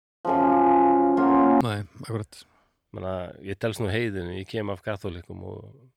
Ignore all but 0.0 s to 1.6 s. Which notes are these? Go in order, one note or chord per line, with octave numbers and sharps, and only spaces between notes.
F#2 C#3 F3
F#3 A#3 C#4 F4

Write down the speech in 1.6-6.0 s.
Nei, akkurat. Menna, ég telst nú heiðinu, ég kem af katholikum og